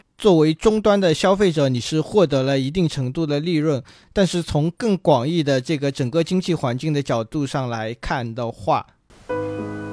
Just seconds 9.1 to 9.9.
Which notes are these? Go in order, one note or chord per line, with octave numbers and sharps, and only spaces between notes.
G#1 B4
G#3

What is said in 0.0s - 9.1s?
作为终端的消费者，你是获得了一定程度的利润，但是从更广义的这个整个经济环境的角度上来看的话，